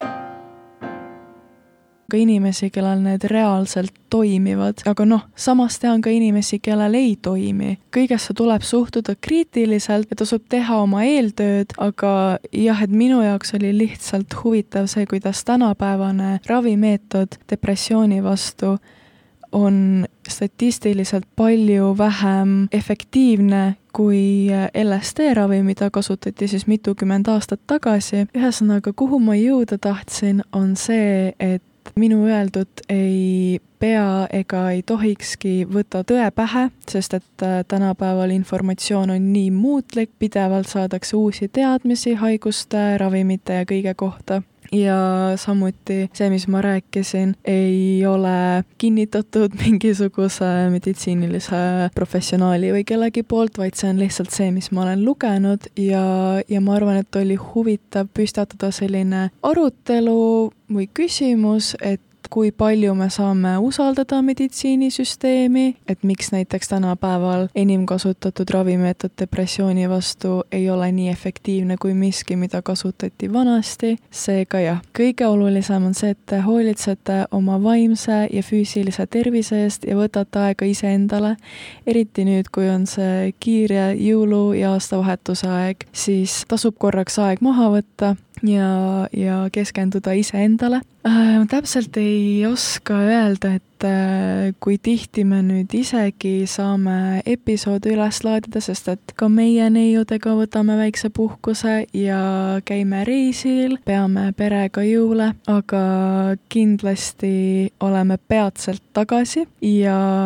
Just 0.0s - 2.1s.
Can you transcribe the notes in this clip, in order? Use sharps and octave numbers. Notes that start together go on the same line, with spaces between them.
A#2 F3 C4 F4 D#5 G5
A#2 F3 C4 F4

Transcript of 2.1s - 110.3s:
ka inimesi, kellel need reaalselt toimivad, aga noh, samas tean ka inimesi, kellel ei toimi. kõigesse tuleb suhtuda kriitiliselt ja tasub teha oma eeltööd, aga jah, et minu jaoks oli lihtsalt huvitav see, kuidas tänapäevane ravimeetod depressiooni vastu on statistiliselt palju vähem efektiivne kui LSD ravi, mida kasutati siis mitukümmend aastat tagasi. ühesõnaga, kuhu ma jõuda tahtsin, on see, et minu öeldut ei pea ega ei tohikski võtta tõe pähe, sest et äh, tänapäeval informatsioon on nii muutlik, pidevalt saadakse uusi teadmisi haiguste, ravimite ja kõige kohta. Ja samuti see, mis ma rääkisin, ei ole kinnitatud mingisuguse meditsiinilise professionaali või kellegi poolt, vaid see on lihtsalt see, mis ma olen lugenud ja, ja ma arvan, et oli huvitav püstatada selline arutelu või küsimus, et kui palju me saame usaldada meditsiinisüsteemi, et miks näiteks tänapäeval enim kasutatud ravimeetod depressiooni vastu ei ole nii efektiivne kui miski, mida kasutati vanasti. seega jah, kõige olulisem on see, et te hoolitsete oma vaimse ja füüsilise tervise eest ja võtate aega iseendale. eriti nüüd, kui on see kiire jõulu- ja aastavahetuse aeg, siis tasub korraks aeg maha võtta ja, ja keskenduda iseendale äh,. täpselt ei oska öelda, et äh, kui tihti me nüüd isegi saame episoode üles laadida, sest et ka meie neiudega võtame väikse puhkuse ja käime reisil, peame perega jõule, aga kindlasti oleme peatselt tagasi ja